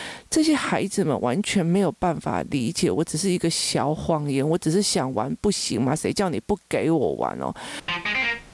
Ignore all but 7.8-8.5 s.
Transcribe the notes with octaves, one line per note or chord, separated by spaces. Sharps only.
F3
G#3
C4
A#3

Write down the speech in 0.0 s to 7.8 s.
这些孩子们完全没有办法理解，我只是一个小谎言，我只是想玩，不行吗？谁叫你不给我玩哦？